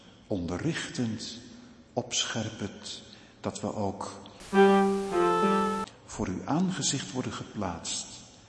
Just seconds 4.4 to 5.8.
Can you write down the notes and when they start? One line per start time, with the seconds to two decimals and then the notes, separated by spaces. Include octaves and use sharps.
4.54 G3 G4
5.12 F3 A4
5.43 G3